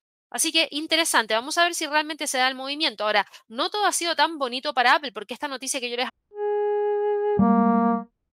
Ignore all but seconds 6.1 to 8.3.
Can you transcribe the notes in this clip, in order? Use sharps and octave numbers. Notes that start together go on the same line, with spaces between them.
G#4
G3 G#3 A#3